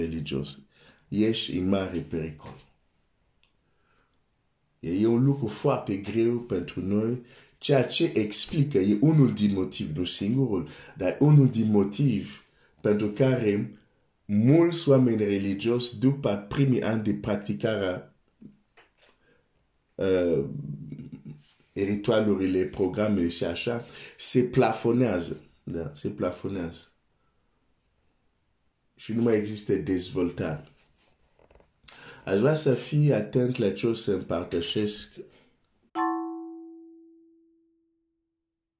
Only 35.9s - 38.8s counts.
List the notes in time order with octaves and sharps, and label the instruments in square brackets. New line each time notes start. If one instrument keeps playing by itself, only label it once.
[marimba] E4 F#5 A5 C6 C#6 A6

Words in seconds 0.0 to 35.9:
religioși, ești în mare pericol. E un lucru foarte greu pentru noi, ceea ce explică, e unul din motiv, nu singurul, dar unul din motiv pentru care mulți oameni religioși, după primii ani de practicare uh, ritualurile, programele și așa, se plafonează. Da, se plafonează. Și nu mai există dezvoltare. Aș vrea să fii atent la ce o să împărtășesc